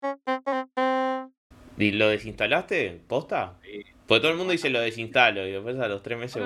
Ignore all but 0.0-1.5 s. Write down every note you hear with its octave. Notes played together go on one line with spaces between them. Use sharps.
C#4
C4
C#4
C4
C4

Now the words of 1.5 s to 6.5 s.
¿Y lo desinstalaste? ¿Posta? Eh, Porque todo el mundo dice lo desinstalo y después a los tres meses no,